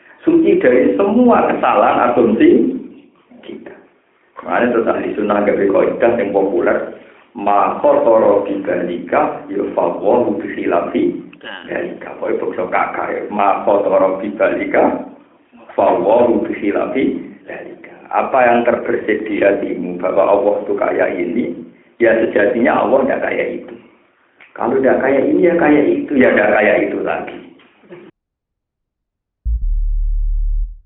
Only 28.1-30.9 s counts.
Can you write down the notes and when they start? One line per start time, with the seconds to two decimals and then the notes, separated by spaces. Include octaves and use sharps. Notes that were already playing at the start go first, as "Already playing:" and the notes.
29.46 A1
29.62 D1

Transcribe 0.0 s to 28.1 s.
suci dari semua kesalahan asumsi kita. Kemarin terus ahli sunnah berkoidah yang populer. Ma khotoro bibalika yufawahu bisilafi dalika. Pokoknya bukso kakak ya. Ma khotoro bibalika fawahu bisilafi dalika. Apa yang terbersit di hatimu bahwa Allah itu kaya ini, ya sejatinya Allah tidak kaya itu. Kalau tidak kaya ini ya kaya itu, ya tidak kaya itu lagi.